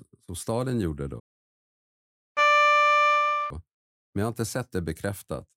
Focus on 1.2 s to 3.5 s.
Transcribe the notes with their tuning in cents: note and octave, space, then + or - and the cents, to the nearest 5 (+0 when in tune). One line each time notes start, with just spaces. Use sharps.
D5 +10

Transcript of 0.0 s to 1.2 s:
som Stalin gjorde då.